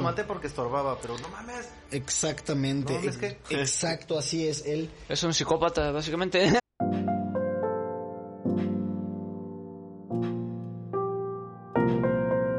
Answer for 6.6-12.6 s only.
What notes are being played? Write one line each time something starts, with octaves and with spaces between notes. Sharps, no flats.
G2 F3 A#3 F5
F5
C5
A4
G2 F3 A#3
A#2 F3 A#3
G4
C2 A#2 F3 A#3 A#4
C5
C5